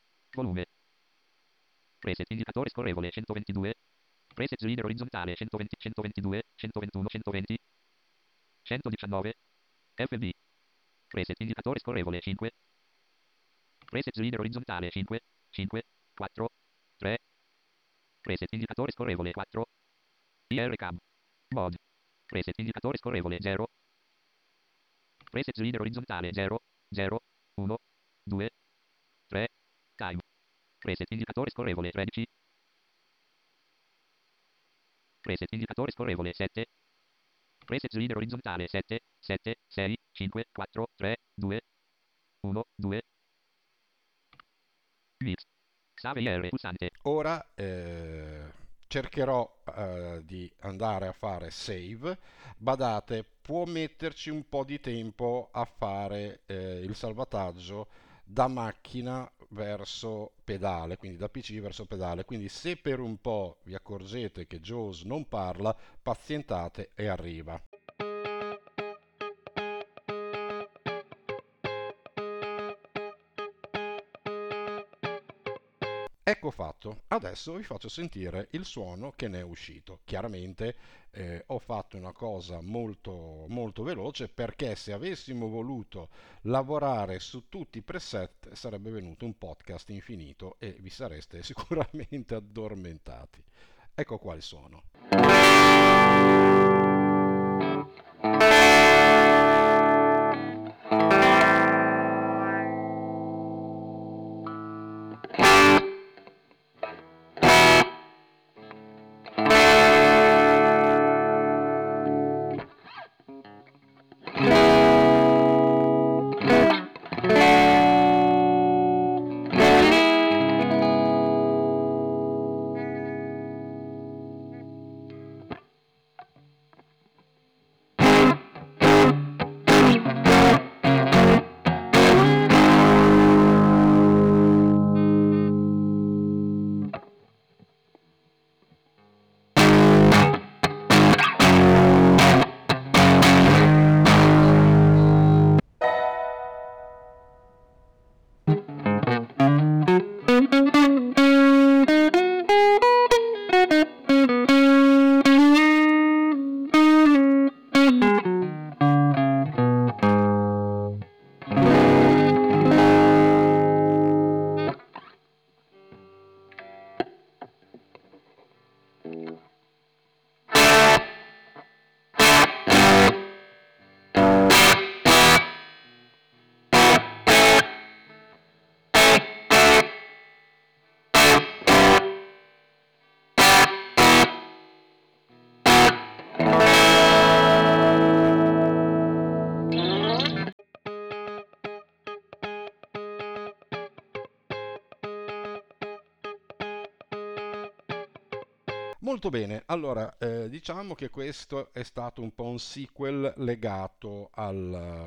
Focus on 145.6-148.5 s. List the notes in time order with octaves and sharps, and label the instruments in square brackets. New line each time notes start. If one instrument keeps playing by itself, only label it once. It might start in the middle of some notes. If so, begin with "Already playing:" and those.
[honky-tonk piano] B4 D#5 E5 F#5 A5 A#6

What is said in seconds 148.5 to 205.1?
Molto bene, allora eh, diciamo che questo è stato un po' un sequel legato al